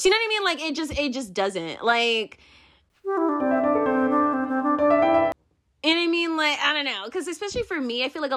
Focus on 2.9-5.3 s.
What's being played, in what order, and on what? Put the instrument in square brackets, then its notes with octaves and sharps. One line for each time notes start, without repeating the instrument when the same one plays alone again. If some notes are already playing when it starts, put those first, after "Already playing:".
[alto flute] G4
E4
D4
[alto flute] C4 [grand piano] D5
[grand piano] E5
[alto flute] D4 [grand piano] D5
[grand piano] A4
[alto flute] C4 [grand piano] C5
[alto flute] D4
C4
C4
D4
[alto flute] D4 [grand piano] D5
[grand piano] E5
[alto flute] E4 [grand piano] G5
[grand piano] E5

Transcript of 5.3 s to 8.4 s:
and I mean like I don't know, cuz especially for me, I feel like a